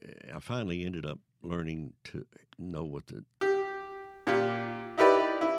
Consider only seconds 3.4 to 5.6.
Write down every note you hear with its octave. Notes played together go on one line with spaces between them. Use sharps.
G4
A#2 F4 G4
D#4 E4 G4 B4 D5
E4